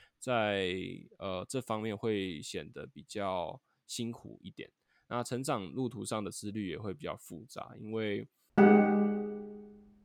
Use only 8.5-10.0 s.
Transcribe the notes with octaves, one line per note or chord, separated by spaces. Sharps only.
G#3 G4 F#5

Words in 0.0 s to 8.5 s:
在呃这方面会显得比较辛苦一点。那成长路途上的思虑也会比较复杂，因为。